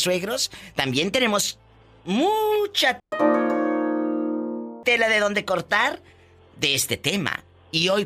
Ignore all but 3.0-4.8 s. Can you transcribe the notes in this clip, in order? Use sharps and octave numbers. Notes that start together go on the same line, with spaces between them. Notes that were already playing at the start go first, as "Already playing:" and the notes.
D#5
F3 A#3 D#4 D5
C#5
C#5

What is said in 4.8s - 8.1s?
tela de donde cortar de este tema. Y hoy